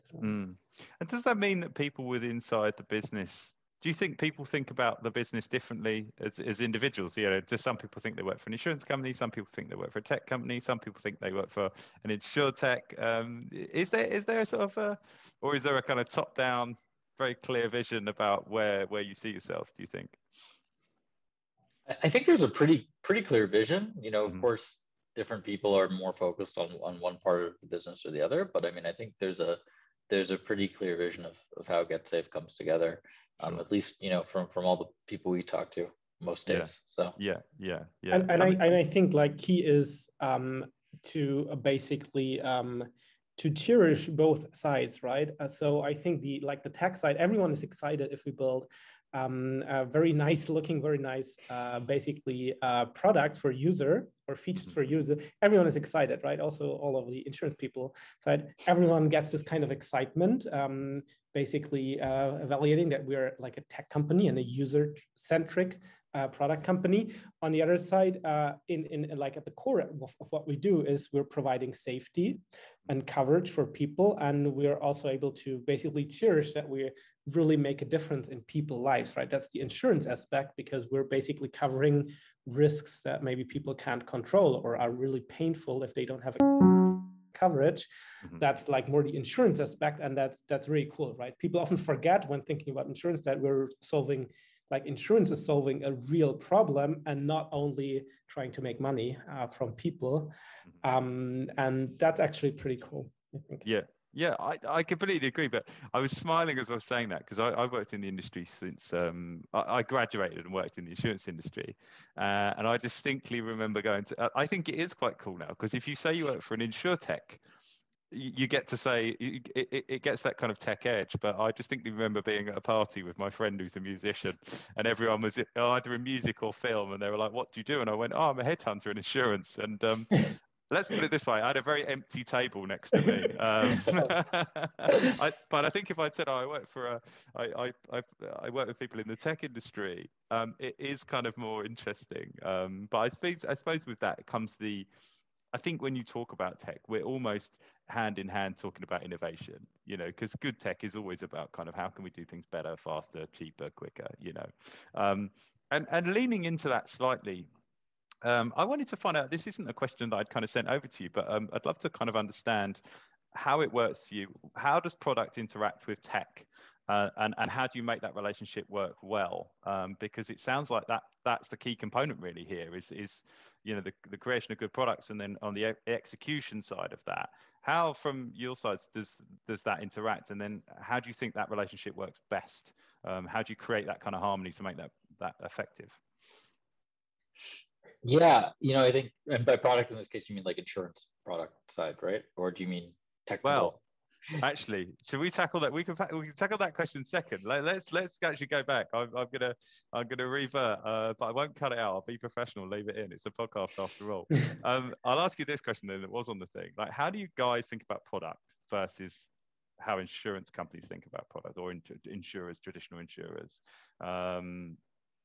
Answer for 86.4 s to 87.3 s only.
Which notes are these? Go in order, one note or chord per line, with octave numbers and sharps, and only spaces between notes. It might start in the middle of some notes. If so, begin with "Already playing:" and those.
Already playing: C#4
F#3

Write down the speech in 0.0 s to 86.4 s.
Mm. And does that mean that people with inside the business, do you think people think about the business differently as, as individuals? You know, just some people think they work for an insurance company, some people think they work for a tech company, some people think they work for an insurtech. Um, is there is there a sort of a, or is there a kind of top down, very clear vision about where where you see yourself? Do you think? I think there's a pretty pretty clear vision. You know, mm-hmm. of course, different people are more focused on on one part of the business or the other. But I mean, I think there's a there's a pretty clear vision of, of how GetSafe comes together. Um, sure. at least you know from from all the people we talk to most days. Yeah. So yeah, yeah, yeah. And, and I, mean, I, and I think like key is um, to basically um, to cherish both sides, right? Uh, so I think the like the tech side, everyone is excited if we build um, a very nice looking, very nice, uh, basically uh, product for user or features for user. Everyone is excited, right? Also, all of the insurance people side, everyone gets this kind of excitement. Um, basically, uh, evaluating that we're like a tech company and a user centric uh, product company. On the other side, uh, in, in like at the core of, of, what we do is we're providing safety and coverage for people, and we're also able to basically cherish that we really make a difference in people's lives. Right, that's the insurance aspect because we're basically covering risks that maybe people can't control or are really painful if they don't have a